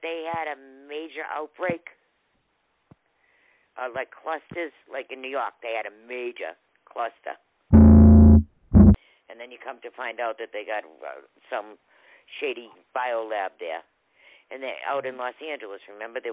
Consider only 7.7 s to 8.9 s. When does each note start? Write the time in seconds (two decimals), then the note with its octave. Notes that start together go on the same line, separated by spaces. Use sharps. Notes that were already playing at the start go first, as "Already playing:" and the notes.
7.73 E2 A3 C#4
8.73 B1 F2 G3 G#3